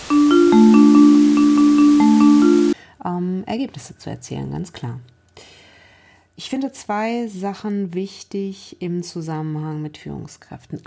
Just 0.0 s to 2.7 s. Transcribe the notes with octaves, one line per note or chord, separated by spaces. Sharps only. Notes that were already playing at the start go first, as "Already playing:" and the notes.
D4
F4
A3
D4
D4
D4
D4
D4
D4
A3
D4
F4